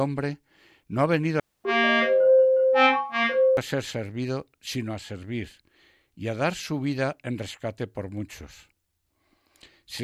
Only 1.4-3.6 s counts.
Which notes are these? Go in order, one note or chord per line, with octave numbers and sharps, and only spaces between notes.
A#3 G4
D#5
C5
C5
C5
C5
C4 G#5
C#6
A#3 C#6
C5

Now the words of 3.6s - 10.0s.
a ser servido, sino a servir y a dar su vida en rescate por muchos. Si